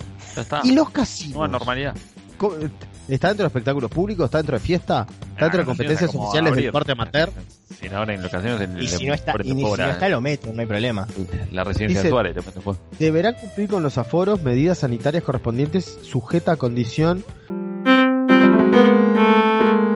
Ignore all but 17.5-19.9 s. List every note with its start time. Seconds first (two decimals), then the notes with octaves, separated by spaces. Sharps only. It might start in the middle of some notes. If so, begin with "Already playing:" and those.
Already playing: F3 G3
17.86 C4
18.29 F3 G3 C4
18.43 F3 G3
18.52 A3
18.59 F#3 G#3
18.73 G#3 A#3 B3
19.16 A3
19.59 G#3 A#3